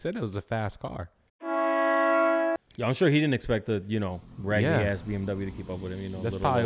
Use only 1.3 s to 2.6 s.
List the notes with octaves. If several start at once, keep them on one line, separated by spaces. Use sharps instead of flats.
C#4 E4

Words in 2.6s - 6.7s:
Yeah, I'm sure he didn't expect the, you know, raggedy Yeah. ass BMW to keep up with him. You know, That's probably